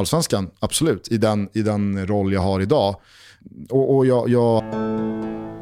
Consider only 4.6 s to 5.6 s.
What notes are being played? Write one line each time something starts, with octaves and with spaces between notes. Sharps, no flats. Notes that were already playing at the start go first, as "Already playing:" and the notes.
Already playing: A2
A3
E3
A2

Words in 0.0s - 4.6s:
Allsvenskan, absolut, i den, i den roll jag har idag. Och, och jag, jag